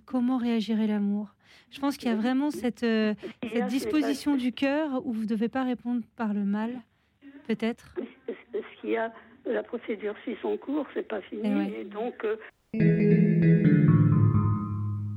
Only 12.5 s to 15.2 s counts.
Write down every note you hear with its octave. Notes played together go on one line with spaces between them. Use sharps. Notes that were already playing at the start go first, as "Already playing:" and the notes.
A3
E3 G#3
G#3
F3 A3
E3 G#3
D3 F3
A2
G#2
G#2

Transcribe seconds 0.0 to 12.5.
Comment réagirait l'amour? Je pense qu'il y a vraiment cette, cette disposition du cœur où vous ne devez pas répondre par le mal, peut-être. Ce qu'il y a, la procédure suit son cours, c'est pas fini, et, donc